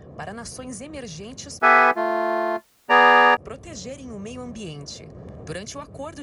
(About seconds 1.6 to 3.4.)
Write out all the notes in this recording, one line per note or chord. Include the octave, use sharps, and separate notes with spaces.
B3 G4 A4 B4 E5 G#5
A3 F4
B3 G#4 D5 A#5